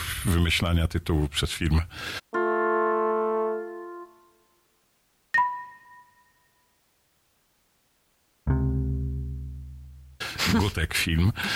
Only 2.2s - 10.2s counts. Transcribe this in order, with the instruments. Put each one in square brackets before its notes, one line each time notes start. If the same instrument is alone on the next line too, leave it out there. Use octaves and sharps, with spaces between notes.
[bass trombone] A3 [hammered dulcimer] F4
[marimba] B5 A#6
[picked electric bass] C#2 C3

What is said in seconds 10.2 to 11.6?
Gutek film.